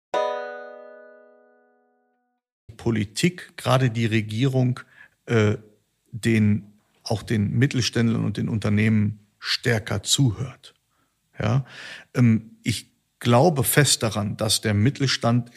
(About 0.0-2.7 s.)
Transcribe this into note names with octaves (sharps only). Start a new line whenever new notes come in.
B3 G#4 D5 D#5